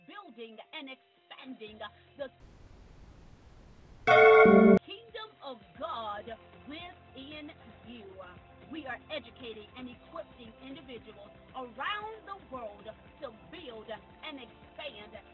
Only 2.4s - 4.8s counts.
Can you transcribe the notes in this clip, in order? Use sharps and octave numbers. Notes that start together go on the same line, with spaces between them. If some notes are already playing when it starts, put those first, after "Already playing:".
A4 D#5 F5 F#5 C#6
G3 A3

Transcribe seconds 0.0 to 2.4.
building and expanding the